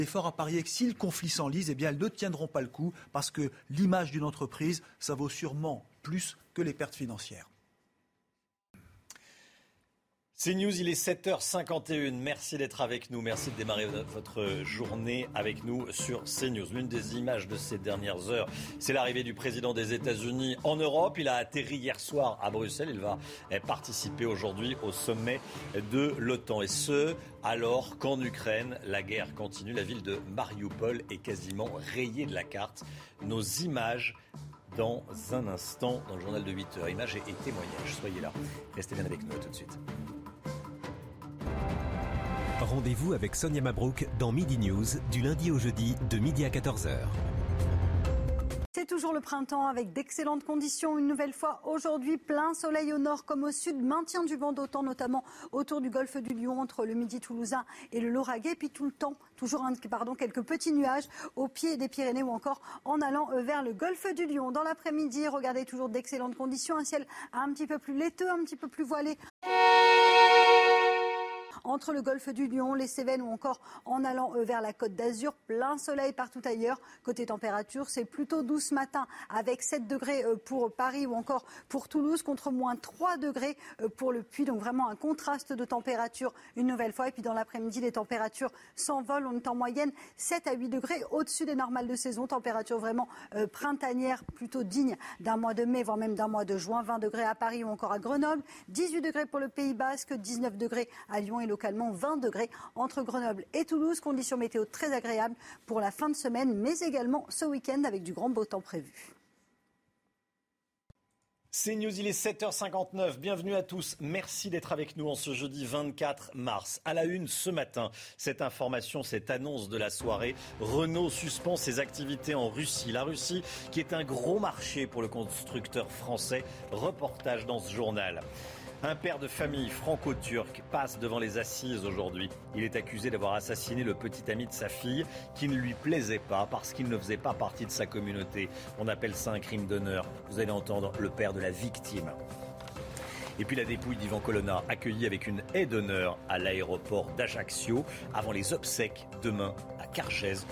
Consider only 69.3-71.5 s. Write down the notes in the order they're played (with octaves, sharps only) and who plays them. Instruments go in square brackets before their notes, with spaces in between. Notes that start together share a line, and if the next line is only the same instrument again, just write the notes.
[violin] F#4 A#4